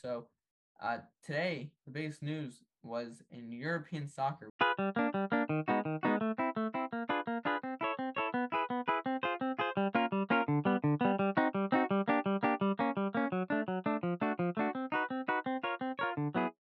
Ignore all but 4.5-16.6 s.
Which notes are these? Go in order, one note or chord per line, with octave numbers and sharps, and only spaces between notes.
F4 G#4 B4
G3
A#3 D4
G3
A#3 D4
D#3
G#3 B3 D#4 F#4
D#3
G#3 B3 D#4 F#4
A3
C4 E4
A3
C4 E4
A#3
D4 F4 G#4 B4
A#3
D4 F4 G#4 B4
C4
E4 A4 C#5
C4
E4 A4 C#5
B3
E4 G#4 B4
B3
E4 G#4 B4
C4
F4 G#4 C5
C4
F4 G#4 C5
G3
A#3 C#4 F4 A#4
G3
A#3 C#4 F4 A#4
D3
G3 B3
D3
G3 B3
G3
C4 D#4 F#4
G3
C4 D#4 F#4
G3
A#3 D4 G4
G3
A#3 D4 G4
G3
A#3 C#4
G3
A#3 C#4
F#3
A3 D4
F#3
A3 D4
F3
A3 D4 F#4
F3
A3 D4 F#4
C4
D#4 F#4 B4
C4
D#4 F#4 B4
C4
F4 A#4 C#5
C4
F4 A#4 C#5
D3
F#3 B3 E4 G#4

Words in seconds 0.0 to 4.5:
So, uh, today, the biggest news was in European soccer.